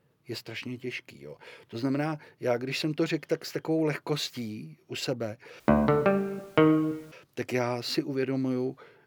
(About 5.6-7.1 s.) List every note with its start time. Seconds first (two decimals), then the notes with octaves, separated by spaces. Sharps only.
5.68 D2
5.88 D3
6.06 G3
6.58 D#3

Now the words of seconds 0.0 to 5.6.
je strašně těžký. Jo. To znamená, já když jsem to řekl tak s takovou lehkostí u sebe,